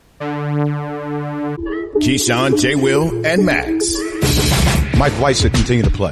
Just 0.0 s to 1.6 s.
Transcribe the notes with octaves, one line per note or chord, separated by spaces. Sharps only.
D3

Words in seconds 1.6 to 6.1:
Keyshawn, J. Will, and Max. Mike White should continue to play.